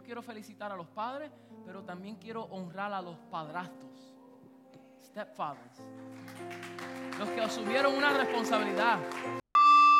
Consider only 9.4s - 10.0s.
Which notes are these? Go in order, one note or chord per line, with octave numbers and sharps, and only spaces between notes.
D6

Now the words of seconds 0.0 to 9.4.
quiero felicitar a los padres, pero también quiero honrar a los padrastros, stepfathers, los que asumieron una responsabilidad.